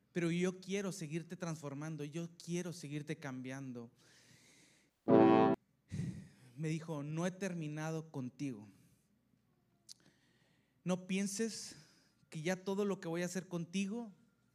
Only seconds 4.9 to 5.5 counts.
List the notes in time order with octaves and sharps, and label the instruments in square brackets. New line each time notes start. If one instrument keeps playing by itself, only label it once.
[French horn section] A2 [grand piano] C3 E3 G3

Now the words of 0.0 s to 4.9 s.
pero yo quiero seguirte transformando, yo quiero seguirte cambiando.